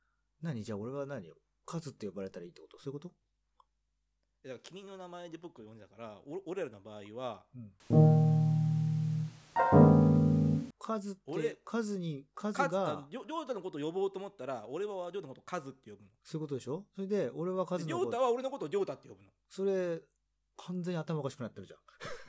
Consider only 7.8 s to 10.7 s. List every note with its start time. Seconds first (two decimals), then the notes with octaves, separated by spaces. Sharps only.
7.90 A#2 D#3
9.56 C5 F5 F#5 A#5
9.72 G2 D#3 G#3 A#3 B3 C#4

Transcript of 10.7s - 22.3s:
カズって俺、カズに、カズカズあが、りょりょうたのことを呼ぼうと思ったら俺はりょうたのことをカズって呼ぶの。そういうことでしょ？それで、俺はカズでりょうたは俺のことをりょうたって呼ぶの。それ、完全に頭おかしくなってるじゃん。